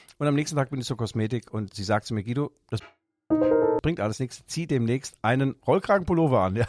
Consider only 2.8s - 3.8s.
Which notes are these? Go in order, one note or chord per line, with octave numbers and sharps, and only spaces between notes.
D#4
C5
A#4
A4